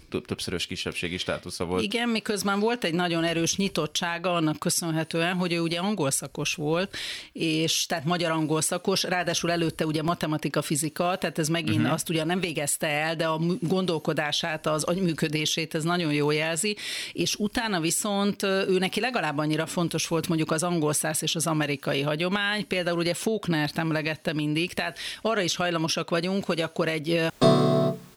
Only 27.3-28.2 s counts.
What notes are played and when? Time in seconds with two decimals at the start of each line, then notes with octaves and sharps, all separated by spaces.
27.42 B1 D3 A3 E4